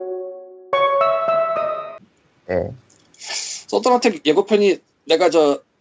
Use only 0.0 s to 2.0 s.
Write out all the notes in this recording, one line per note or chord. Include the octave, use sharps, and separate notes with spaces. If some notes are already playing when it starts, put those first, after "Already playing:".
Already playing: F#4 C#5
C#5 C#6
E5 E6
E5 E6
D#5 D#6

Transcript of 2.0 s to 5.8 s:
네. 서든어택 예고편이 내가 저